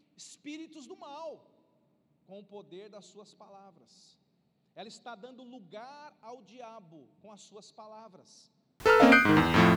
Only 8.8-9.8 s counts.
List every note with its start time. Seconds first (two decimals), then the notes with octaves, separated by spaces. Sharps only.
8.86 A4 B4 A#5 E6 F6
9.00 A#3 C4 C#4 A#4 D#5 F5
9.12 D#6 F#6 G6 C7 D7
9.25 G#2 D#3
9.37 E2
9.54 F2 A2 F3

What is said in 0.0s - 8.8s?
espíritos do mal com o poder das suas palavras. Ela está dando lugar ao diabo com as suas palavras.